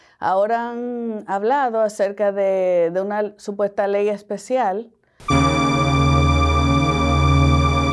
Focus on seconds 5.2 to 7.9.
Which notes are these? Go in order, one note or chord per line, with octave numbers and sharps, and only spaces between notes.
D#2 C#3 D6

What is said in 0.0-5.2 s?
Ahora han hablado acerca de, una supuesta ley especial